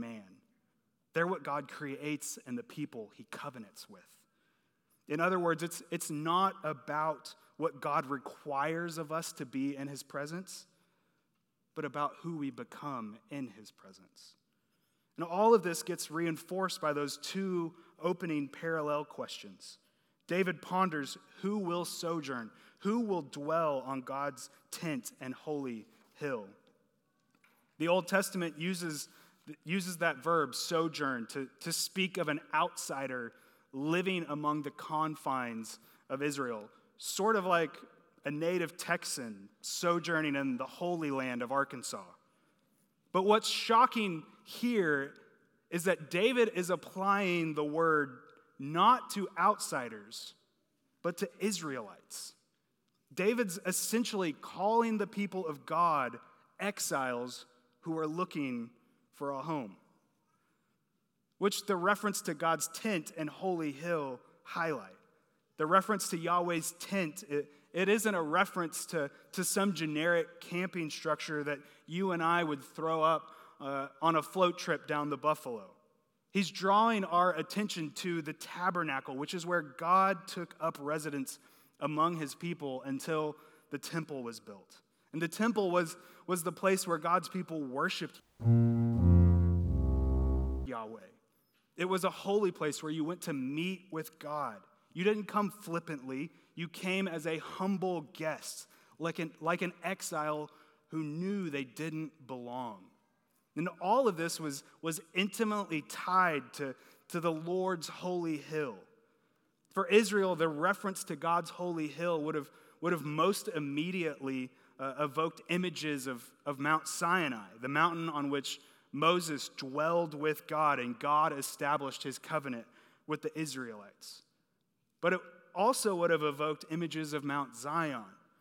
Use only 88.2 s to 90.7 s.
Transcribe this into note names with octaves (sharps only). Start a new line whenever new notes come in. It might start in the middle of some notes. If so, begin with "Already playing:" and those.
A#2
F2
C2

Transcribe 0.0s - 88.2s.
man. They're what God creates and the people he covenants with. In other words, it's, it's not about what God requires of us to be in His presence, but about who we become in His presence. And all of this gets reinforced by those two opening parallel questions. David ponders who will sojourn, who will dwell on God's tent and holy hill. The Old Testament uses, uses that verb, sojourn, to, to speak of an outsider living among the confines of Israel, sort of like a native Texan sojourning in the holy land of Arkansas. But what's shocking here is that David is applying the word not to outsiders, but to Israelites. David's essentially calling the people of God exiles who are looking for a home, which the reference to God's tent and holy hill highlight. The reference to Yahweh's tent it isn't a reference to, to some generic camping structure that you and I would throw up uh, on a float trip down the Buffalo. He's drawing our attention to the tabernacle, which is where God took up residence among his people until the temple was built. And the temple was, was the place where God's people worshiped